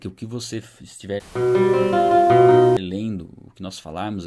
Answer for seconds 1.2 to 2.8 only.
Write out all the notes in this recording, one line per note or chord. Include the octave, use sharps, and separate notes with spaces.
B2
G3
C4
F4
F4
B2
D#4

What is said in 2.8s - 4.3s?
lendo, o que nós falarmos